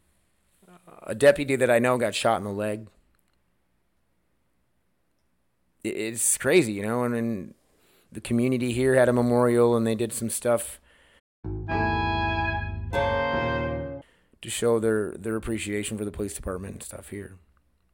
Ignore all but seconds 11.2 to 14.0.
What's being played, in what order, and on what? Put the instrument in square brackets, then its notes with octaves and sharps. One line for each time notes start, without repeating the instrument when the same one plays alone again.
[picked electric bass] G#1
[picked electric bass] G1 D#2 A3 [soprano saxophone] E4 [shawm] G#5
[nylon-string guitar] C#3 C#5 A5 [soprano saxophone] A#3 [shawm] C5
[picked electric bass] D#2 A#2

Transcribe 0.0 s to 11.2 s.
A deputy that I know got shot in the leg. It's crazy, you know, and, and the community here had a memorial and they did some stuff